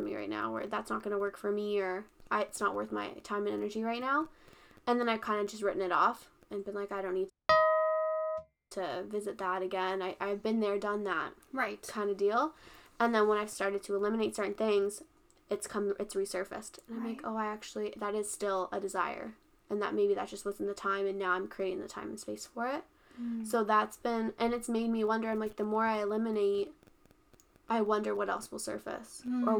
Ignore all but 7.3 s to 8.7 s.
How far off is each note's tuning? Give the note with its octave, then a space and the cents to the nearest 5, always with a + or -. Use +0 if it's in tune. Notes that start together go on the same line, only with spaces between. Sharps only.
D#5 +25 B5 +30